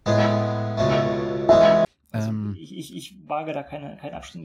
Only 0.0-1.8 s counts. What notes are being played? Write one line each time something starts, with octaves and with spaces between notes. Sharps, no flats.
A2 G#3 B3
C#2 B2 A3
E3 G#3 C#4 E5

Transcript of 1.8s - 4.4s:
Also ähm, ich, ich, ich wage da keine, keine Abstimmung.